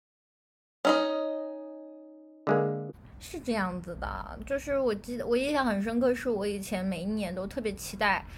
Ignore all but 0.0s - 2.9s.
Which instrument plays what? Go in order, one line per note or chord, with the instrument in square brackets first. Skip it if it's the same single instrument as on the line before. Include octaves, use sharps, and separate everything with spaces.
[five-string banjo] C#4 D#4 D#5
[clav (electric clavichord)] D3 G#3 A#3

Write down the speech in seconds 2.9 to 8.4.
是这样子的，就是我记得我印象很深刻，是我以前每一年都特别期待